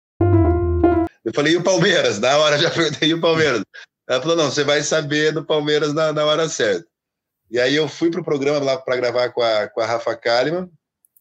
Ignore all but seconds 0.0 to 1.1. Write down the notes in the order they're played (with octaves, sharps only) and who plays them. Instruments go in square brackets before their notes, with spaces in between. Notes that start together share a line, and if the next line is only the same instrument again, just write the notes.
[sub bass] G2 [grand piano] F4
[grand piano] E4
[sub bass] E2 [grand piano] F4
[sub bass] E2
[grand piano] F4
E4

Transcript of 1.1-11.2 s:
Eu falei, e o Palmeiras? Na hora já perguntei, e o Palmeiras? Ela falou, não, você vai saber do Palmeiras na, na hora certa. E aí eu fui pro programa lá para gravar com a, com a Rafa Kalimann,